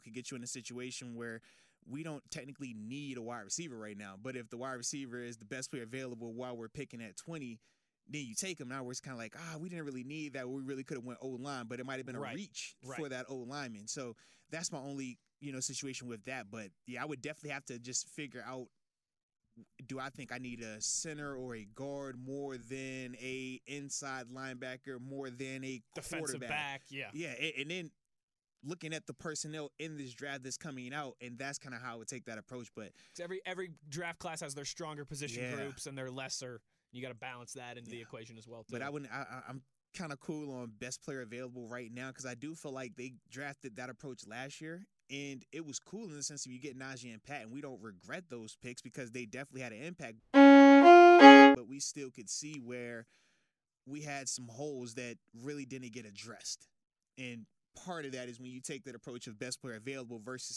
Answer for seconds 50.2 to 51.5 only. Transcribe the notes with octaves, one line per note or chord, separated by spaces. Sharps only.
C#4
F4
C#4 G#4